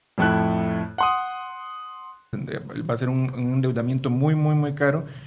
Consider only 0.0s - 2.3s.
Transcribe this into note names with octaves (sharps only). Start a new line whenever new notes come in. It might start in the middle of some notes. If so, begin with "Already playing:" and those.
F2 A2 A3 E4 F#6
F#5 C6 D#6